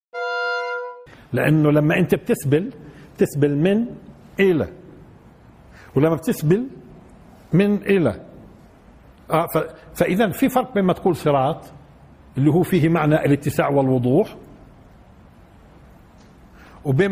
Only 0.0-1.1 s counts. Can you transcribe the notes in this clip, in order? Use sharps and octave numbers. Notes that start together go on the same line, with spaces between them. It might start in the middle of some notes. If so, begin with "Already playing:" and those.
B4 F5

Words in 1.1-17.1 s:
لأنه لما أنت بتسبل بتسبل من إلى. ولما بتسبل من إلى. آه فإذا في فرق بين ما تقول صراط اللي هو فيه معنى الاتساع والوضوح وبين